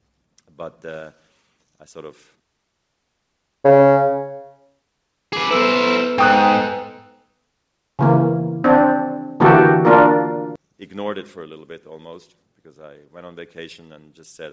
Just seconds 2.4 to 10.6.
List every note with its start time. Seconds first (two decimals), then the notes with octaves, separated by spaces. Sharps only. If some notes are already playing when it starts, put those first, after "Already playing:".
3.65 C#3
5.33 G#4 B4 D6
5.51 B3 E4 A4 B4 C5 A#5 E6
6.18 G#2 G5 D#6 F#6
7.99 C#3 E3 A#3
8.64 C4 D4
9.40 D3 E3 A#3 F#4 G4 A4
9.85 A#3 D4 F4 A#4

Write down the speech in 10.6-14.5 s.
ignored it for a little bit almost because I went on vacation and just said,